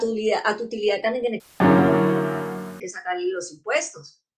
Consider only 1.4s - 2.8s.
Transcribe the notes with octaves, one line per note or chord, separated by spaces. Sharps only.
F#2 D3 F#3 A#3 C#4 E4